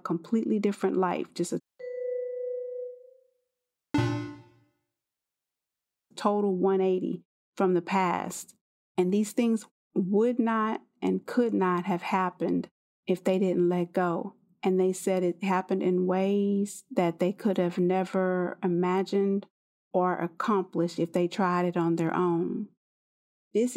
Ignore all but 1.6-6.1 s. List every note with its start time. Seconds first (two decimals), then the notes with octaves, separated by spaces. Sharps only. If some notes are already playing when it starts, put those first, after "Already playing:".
1.79 B4 C5
3.94 A#2 D4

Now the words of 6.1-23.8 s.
total 180 from the past. And these things would not and could not have happened if they didn't let go. And they said it happened in ways that they could have never imagined or accomplished if they tried it on their own. This